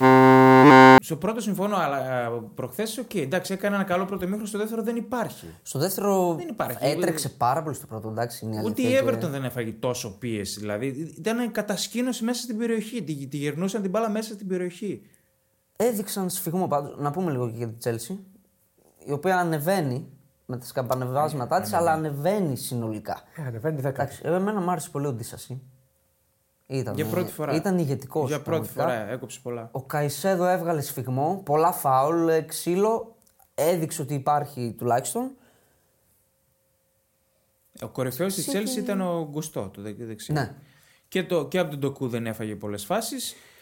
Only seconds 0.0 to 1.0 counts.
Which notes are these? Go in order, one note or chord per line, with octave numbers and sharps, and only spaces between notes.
C3
D3
C3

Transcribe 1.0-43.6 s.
Στο πρώτο συμφωνώ, αλλά προχθές, οκ, εντάξει, έκανε ένα καλό πρώτο ημίχρονο, στο δεύτερο δεν υπάρχει. Στο δεύτερο Δεν υπάρχει. έτρεξε πάρα πολύ στο πρώτο, εντάξει. Είναι Ούτε η αλήθεια Everton και- δεν έφαγε τόσο πίεση. Δηλαδή ήταν κατασκήνωση μέσα στην περιοχή. Τη, τη γυρνούσαν την μπάλα μέσα στην περιοχή. Έδειξαν σφυγμό πάντως. Να πούμε λίγο και για την Chelsea. Η οποία ανεβαίνει με τα σκαμπανεβάσματά της, αλλά ανεβαίνει συνολικά. Ε, ανεβαίνει 10. Εντάξει, εμένα μου άρεσε πολύ ο Ντίσαση. Ήταν, Για πρώτη φορά. Ήταν ηγετικός. Για πρώτη φορά έκοψε πολλά. Ο Καϊσέδο έβγαλε σφιγμό, πολλά φάουλ, ε, ξύλο. Έδειξε ότι υπάρχει τουλάχιστον. Ο κορυφαίος της City- Chelsea ήταν ο Γκουστό, το δεξί. δεξί. Ναι. Και, το, και από τον Τοκού δεν έφαγε πολλές φάσεις